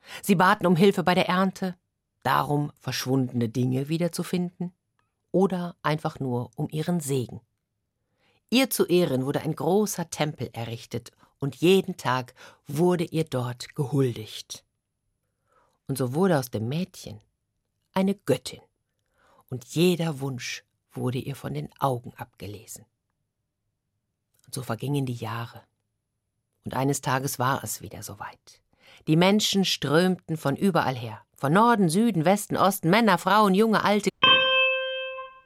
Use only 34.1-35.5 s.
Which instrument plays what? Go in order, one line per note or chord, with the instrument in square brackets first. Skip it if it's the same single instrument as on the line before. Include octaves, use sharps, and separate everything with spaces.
[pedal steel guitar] C5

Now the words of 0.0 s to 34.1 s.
Sie baten um Hilfe bei der Ernte, darum verschwundene Dinge wiederzufinden, oder einfach nur um ihren Segen. Ihr zu Ehren wurde ein großer Tempel errichtet und jeden Tag wurde ihr dort gehuldigt. Und so wurde aus dem Mädchen eine Göttin, und jeder Wunsch wurde ihr von den Augen abgelesen. Und so vergingen die Jahre, und eines Tages war es wieder soweit. Die Menschen strömten von überall her, von Norden, Süden, Westen, Osten, Männer, Frauen, junge, alte,